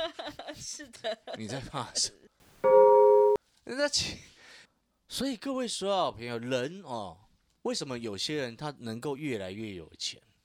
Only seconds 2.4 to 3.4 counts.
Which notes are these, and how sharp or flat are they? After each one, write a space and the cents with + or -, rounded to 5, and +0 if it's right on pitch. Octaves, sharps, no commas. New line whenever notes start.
G#4 +0 C5 +0 A#5 +20